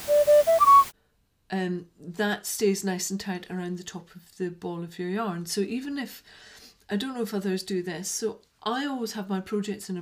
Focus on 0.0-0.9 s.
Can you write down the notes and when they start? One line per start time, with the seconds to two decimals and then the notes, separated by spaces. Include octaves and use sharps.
0.08 D5
0.27 D5
0.47 E5
0.60 D6
0.66 C#6